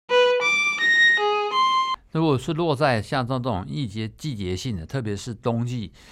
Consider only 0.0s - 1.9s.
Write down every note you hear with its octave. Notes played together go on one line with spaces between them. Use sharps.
B4
D6
A#6
G#4
C6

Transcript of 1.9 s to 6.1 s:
如果是落在像这种季节季节性的，特别是冬季